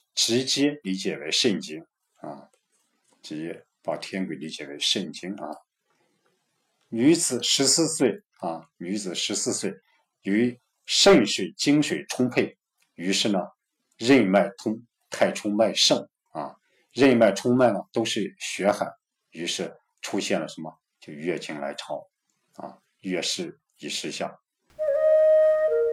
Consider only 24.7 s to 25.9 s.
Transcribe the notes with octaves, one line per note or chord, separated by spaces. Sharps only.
D#5
C#5
D#5
A#4